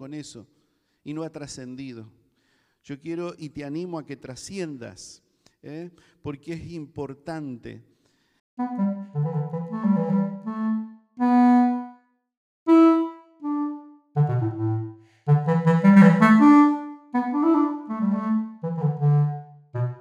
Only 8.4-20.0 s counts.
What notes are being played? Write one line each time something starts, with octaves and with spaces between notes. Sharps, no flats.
B3
G3
D3
E3
D3
E3
A3
G3
E3
G3
A3
B3
E4
D4
D3
B2
A2
A2
D3
E3
E3
G3
G3
E3
A3
D4
B3
D4
E4
D4
A3
G3
A3
E3
E3
D3
D3
B2